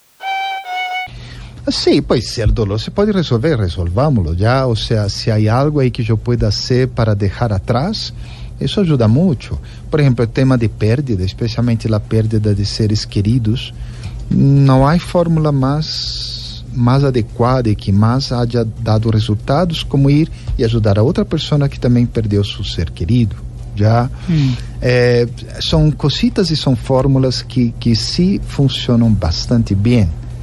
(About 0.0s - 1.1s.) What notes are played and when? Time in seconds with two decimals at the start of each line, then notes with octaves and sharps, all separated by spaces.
0.22 G5
0.66 F#5